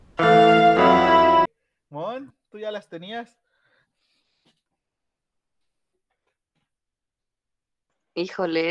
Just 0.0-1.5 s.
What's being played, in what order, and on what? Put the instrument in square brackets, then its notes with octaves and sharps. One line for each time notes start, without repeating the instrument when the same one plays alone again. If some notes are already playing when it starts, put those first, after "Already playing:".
[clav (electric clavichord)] E3 A3 [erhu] F5
[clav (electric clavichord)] F2 F#3 [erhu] E4